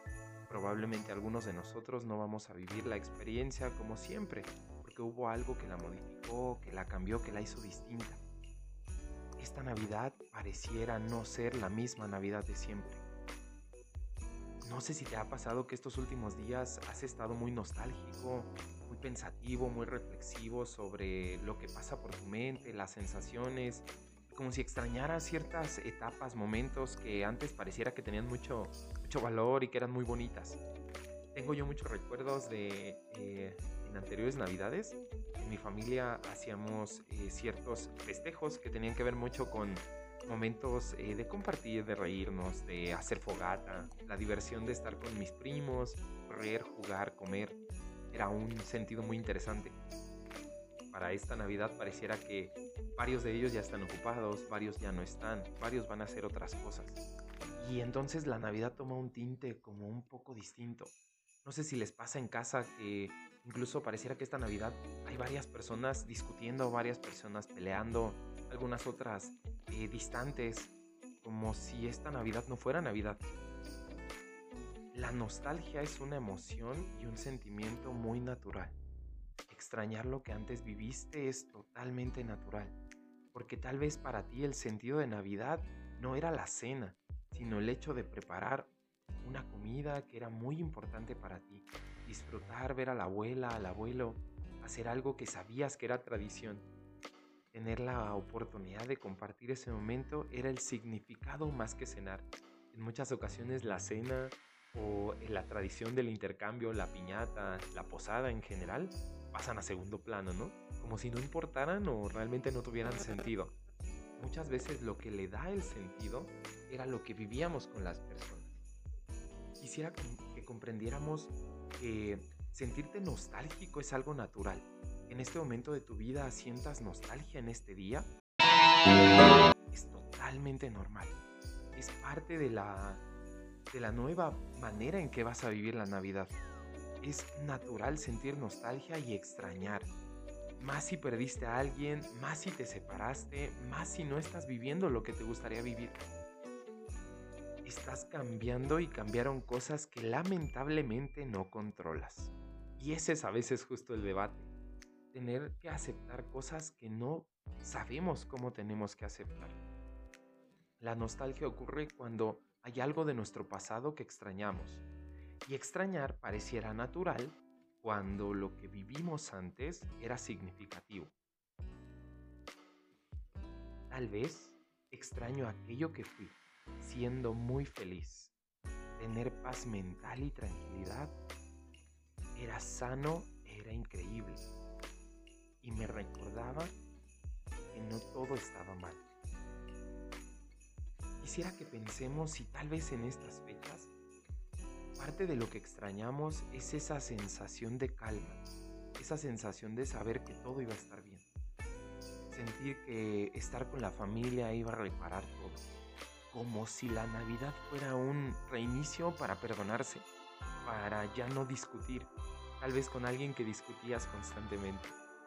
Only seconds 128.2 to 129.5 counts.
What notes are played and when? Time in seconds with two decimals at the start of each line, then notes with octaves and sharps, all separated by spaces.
128.40 E3 E4 A#5
128.85 G2 F5
129.18 E2 G3 G#4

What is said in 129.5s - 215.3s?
es totalmente normal. Es parte de la, de la nueva manera en que vas a vivir la Navidad. Es natural sentir nostalgia y extrañar. Más si perdiste a alguien, más si te separaste, más si no estás viviendo lo que te gustaría vivir. Estás cambiando y cambiaron cosas que lamentablemente no controlas. Y ese es a veces justo el debate. Tener que aceptar cosas que no sabemos cómo tenemos que aceptar. La nostalgia ocurre cuando hay algo de nuestro pasado que extrañamos. Y extrañar pareciera natural cuando lo que vivimos antes era significativo. Tal vez extraño aquello que fui, siendo muy feliz. Tener paz mental y tranquilidad era sano, era increíble. Y me recordaba que no todo estaba mal. Quisiera que pensemos si tal vez en estas fechas parte de lo que extrañamos es esa sensación de calma, esa sensación de saber que todo iba a estar bien. Sentir que estar con la familia iba a reparar todo. Como si la Navidad fuera un reinicio para perdonarse, para ya no discutir, tal vez con alguien que discutías constantemente.